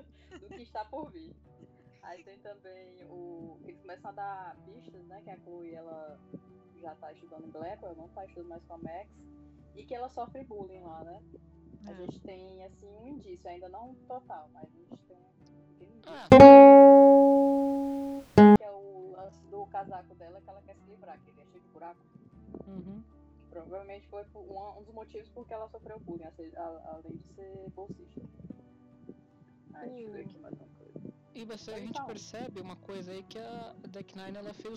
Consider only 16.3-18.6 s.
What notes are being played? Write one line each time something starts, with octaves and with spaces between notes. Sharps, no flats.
C4
C#4
G#3